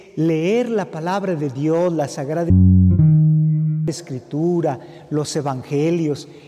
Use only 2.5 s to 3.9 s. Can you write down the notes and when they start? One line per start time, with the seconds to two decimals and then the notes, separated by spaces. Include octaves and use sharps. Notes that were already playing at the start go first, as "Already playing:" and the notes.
Already playing: F#2
2.91 F3
2.99 D#3